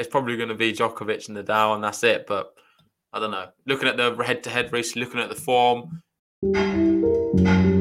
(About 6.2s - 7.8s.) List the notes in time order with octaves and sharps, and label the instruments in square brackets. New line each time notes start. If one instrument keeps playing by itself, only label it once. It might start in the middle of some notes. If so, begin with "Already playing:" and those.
[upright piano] G3
E4
A#4
F#2
G3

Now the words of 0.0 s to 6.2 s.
It's probably going to be Djokovic and Nadal, and that's it. But I don't know. Looking at the head-to-head race, looking at the form,